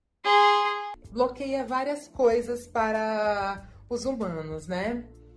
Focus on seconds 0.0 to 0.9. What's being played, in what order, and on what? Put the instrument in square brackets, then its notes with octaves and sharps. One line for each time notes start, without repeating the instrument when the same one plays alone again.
[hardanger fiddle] G#4 C6